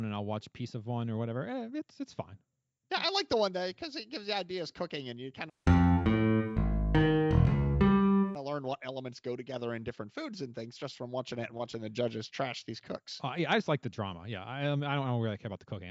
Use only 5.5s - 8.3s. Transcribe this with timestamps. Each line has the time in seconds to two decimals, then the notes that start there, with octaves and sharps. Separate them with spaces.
5.67 F2
6.06 A2
6.57 G#1
6.95 D#3
7.31 E1
7.47 C#2
7.81 G3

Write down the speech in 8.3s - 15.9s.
of learn what elements go together in different foods and things just from watching it and watching the judges trash these cooks. Uh, yeah, I just like the drama. Yeah, I, um, I don't, really care about the cooking.